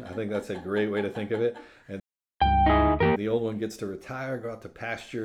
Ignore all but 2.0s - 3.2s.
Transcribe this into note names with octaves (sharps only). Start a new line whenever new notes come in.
C#2 G2 G5
D#4 E4 G#4
D2
F#2 E3 A#3 G4 A#4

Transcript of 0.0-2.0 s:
I think that's a great way to think of it. And